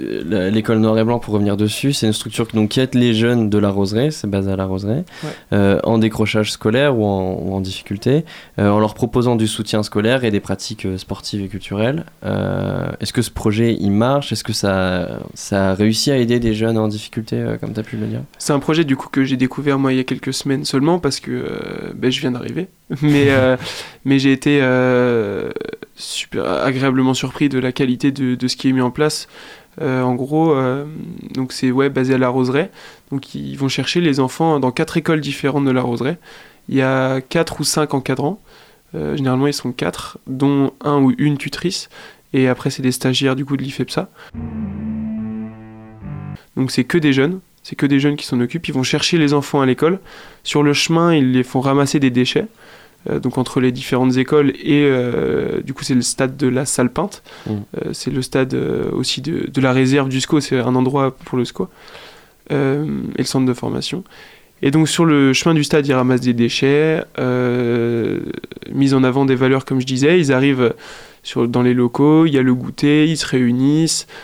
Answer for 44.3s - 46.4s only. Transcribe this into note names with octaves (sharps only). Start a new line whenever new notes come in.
F2 D3 A#3
A3
G3
A3
A2
G2 D3